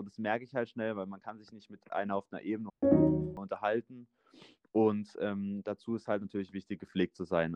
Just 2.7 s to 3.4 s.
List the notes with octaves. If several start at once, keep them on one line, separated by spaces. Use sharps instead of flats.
C#4
D#2 D#3 F#3 D#4